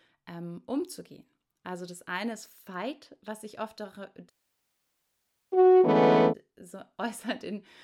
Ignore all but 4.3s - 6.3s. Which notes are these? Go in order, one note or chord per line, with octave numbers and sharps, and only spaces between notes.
F#4
D3 E3 G#3 A3 B3 C#4